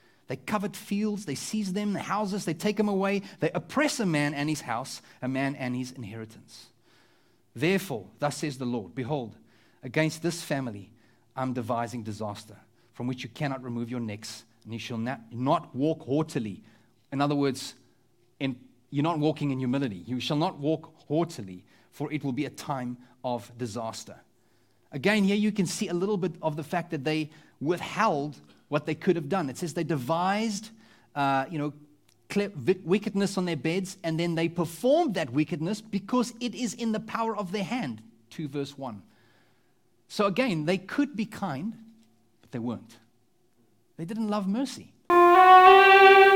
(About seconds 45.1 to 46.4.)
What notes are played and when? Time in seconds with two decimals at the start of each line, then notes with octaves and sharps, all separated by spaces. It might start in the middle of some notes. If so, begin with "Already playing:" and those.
Already playing: F4
45.34 F#4
45.66 G4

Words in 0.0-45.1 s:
They covet fields, they seize them, the houses, they take them away. They oppress a man and his house, a man and his inheritance. Therefore, thus says the Lord Behold, against this family I'm devising disaster, from which you cannot remove your necks, and you shall not, walk haughtily. In other words, in, you're not walking in humility. You shall not walk haughtily, for it will be a time of disaster. Again, here you can see a little bit of the fact that they withheld what they could have done. It says they devised, uh, you know, wickedness on their beds, and then they performed that wickedness because it is in the power of their hand. 2 verse 1. So again, they could be kind, but they weren't. They didn't love mercy.